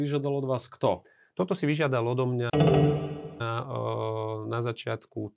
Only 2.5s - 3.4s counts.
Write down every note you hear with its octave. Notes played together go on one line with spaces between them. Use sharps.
D3
E3
C3
D3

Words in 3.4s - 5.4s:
e, na začiatku,